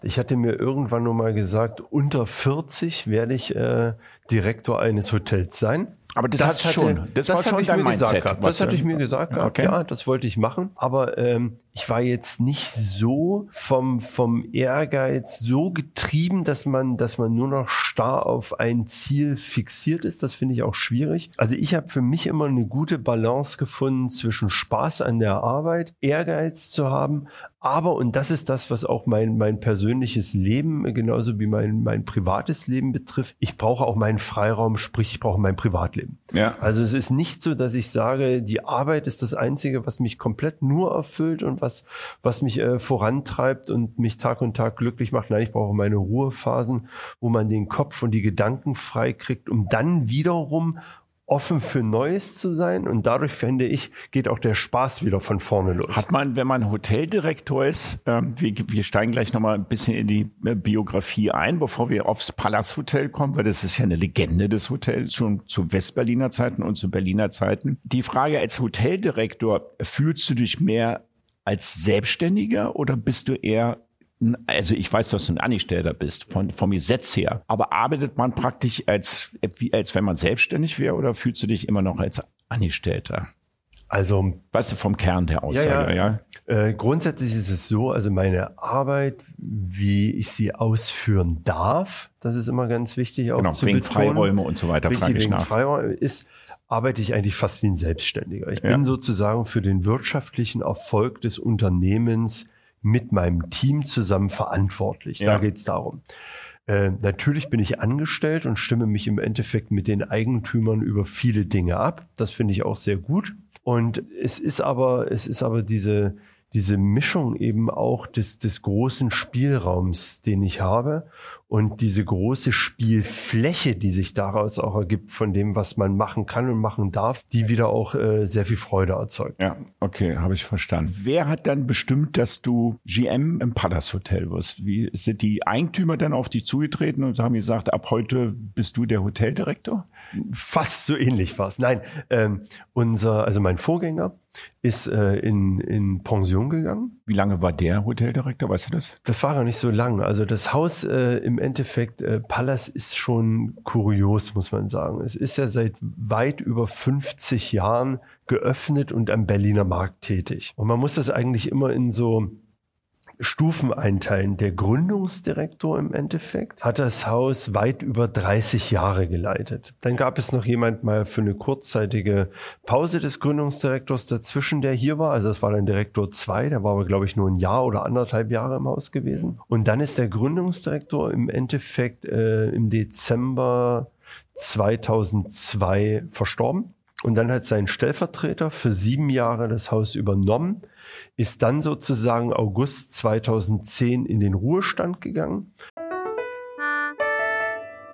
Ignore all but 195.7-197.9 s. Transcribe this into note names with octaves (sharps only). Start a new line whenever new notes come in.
E4
F#4
A4
B4
D4
A4 D5
E5
E5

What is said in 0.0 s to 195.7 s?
Ich hatte mir irgendwann nur mal gesagt, unter 40 werde ich äh, Direktor eines Hotels sein. Aber das, das hatte, schon, das, das war schon dein Mindset. Gesagt, das hatte ich mir gesagt gehabt, okay. ja, das wollte ich machen. Aber ähm, ich war jetzt nicht so vom, vom Ehrgeiz so getrieben, dass man, dass man nur noch starr auf ein Ziel fixiert ist. Das finde ich auch schwierig. Also ich habe für mich immer eine gute Balance gefunden zwischen Spaß an der Arbeit, Ehrgeiz zu haben, aber, und das ist das, was auch mein, mein persönliches Leben genauso wie mein, mein privates Leben betrifft, ich brauche auch meinen Freiraum, sprich, ich brauche mein Privatleben. Ja. Also es ist nicht so, dass ich sage, die Arbeit ist das Einzige, was mich komplett nur erfüllt und was, was mich äh, vorantreibt und mich Tag und Tag glücklich macht. Nein, ich brauche meine Ruhephasen, wo man den Kopf und die Gedanken frei kriegt, um dann wiederum offen für Neues zu sein und dadurch finde ich, geht auch der Spaß wieder von vorne los. Hat man, wenn man Hoteldirektor ist, äh, wir, wir steigen gleich nochmal ein bisschen in die äh, Biografie ein, bevor wir aufs Palace Hotel kommen, weil das ist ja eine Legende des Hotels, schon zu Westberliner Zeiten und zu Berliner Zeiten. Die Frage als Hoteldirektor, fühlst du dich mehr als Selbstständiger oder bist du eher also ich weiß, dass du ein Angestellter bist, von, vom Gesetz her. Aber arbeitet man praktisch als, wie, als wenn man selbstständig wäre oder fühlst du dich immer noch als Angestellter? Also, weißt du, vom Kern der Aussage, ja. ja. Äh, grundsätzlich ist es so, also meine Arbeit, wie ich sie ausführen darf, das ist immer ganz wichtig auch genau, zu wegen betonen. Freiräume und so weiter. Richtig, wegen nach. Freiräume ist, arbeite ich eigentlich fast wie ein Selbstständiger. Ich ja. bin sozusagen für den wirtschaftlichen Erfolg des Unternehmens mit meinem Team zusammen verantwortlich. Ja. Da geht's darum. Äh, natürlich bin ich angestellt und stimme mich im Endeffekt mit den Eigentümern über viele Dinge ab. Das finde ich auch sehr gut. Und es ist aber, es ist aber diese, diese Mischung eben auch des, des großen Spielraums, den ich habe und diese große Spielfläche, die sich daraus auch ergibt von dem, was man machen kann und machen darf, die wieder auch äh, sehr viel Freude erzeugt. Ja, okay, habe ich verstanden. Wer hat dann bestimmt, dass du GM im Palace Hotel wirst? Wie sind die Eigentümer dann auf dich zugetreten und haben gesagt, ab heute bist du der Hoteldirektor? Fast so ähnlich fast. Nein, ähm, unser, also mein Vorgänger, ist äh, in, in Pension gegangen. Wie lange war der Hoteldirektor, weißt du das? Das war gar nicht so lang. Also das Haus äh, im Endeffekt, äh, Pallas ist schon kurios, muss man sagen. Es ist ja seit weit über 50 Jahren geöffnet und am Berliner Markt tätig. Und man muss das eigentlich immer in so Stufen einteilen. Der Gründungsdirektor im Endeffekt hat das Haus weit über 30 Jahre geleitet. Dann gab es noch jemand mal für eine kurzzeitige Pause des Gründungsdirektors dazwischen, der hier war. Also das war dann Direktor 2, der war aber, glaube ich, nur ein Jahr oder anderthalb Jahre im Haus gewesen. Und dann ist der Gründungsdirektor im Endeffekt äh, im Dezember 2002 verstorben. Und dann hat sein Stellvertreter für sieben Jahre das Haus übernommen ist dann sozusagen August 2010 in den Ruhestand gegangen.